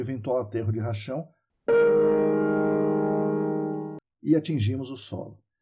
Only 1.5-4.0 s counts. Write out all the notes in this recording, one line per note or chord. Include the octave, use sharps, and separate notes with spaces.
D#3 G3 G#3 A#4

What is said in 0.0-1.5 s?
eventual aterro de rachão